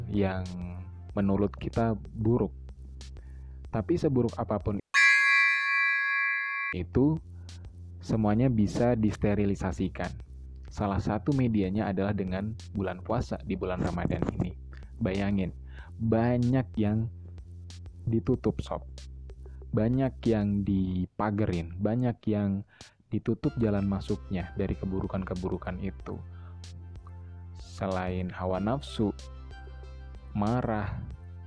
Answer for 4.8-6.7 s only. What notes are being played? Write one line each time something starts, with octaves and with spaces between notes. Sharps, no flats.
C#6 G#6 A6 B6 C7 D7